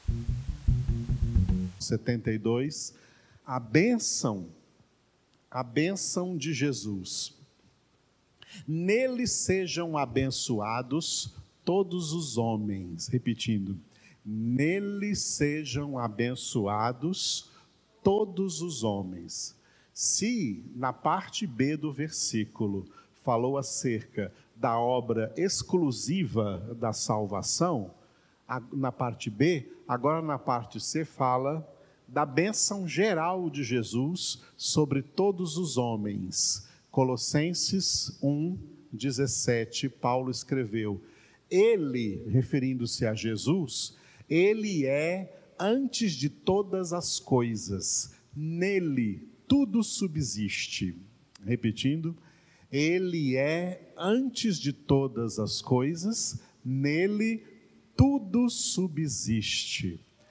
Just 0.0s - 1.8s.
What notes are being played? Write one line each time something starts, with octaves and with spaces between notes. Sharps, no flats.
A#2
B2
D3
B2
A#2
B2
A#2
F#2
F#2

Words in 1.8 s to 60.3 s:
72, a bênção, a bênção de Jesus. Nele sejam abençoados todos os homens, repetindo, nele sejam abençoados todos os homens. Se na parte B do versículo falou acerca da obra exclusiva da salvação, na parte B, agora na parte C fala da bênção geral de Jesus sobre todos os homens. Colossenses 1, 17, Paulo escreveu: Ele, referindo-se a Jesus, ele é antes de todas as coisas, nele tudo subsiste. Repetindo, ele é antes de todas as coisas, nele tudo subsiste.